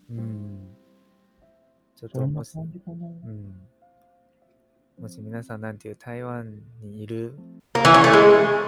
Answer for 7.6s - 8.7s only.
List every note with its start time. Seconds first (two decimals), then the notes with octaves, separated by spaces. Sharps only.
7.75 A#3
7.85 E3
7.94 C#4
8.04 A3
8.13 G#3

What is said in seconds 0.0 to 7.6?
うん。ちょっともし。うん。もし皆さんなんていう台湾にいる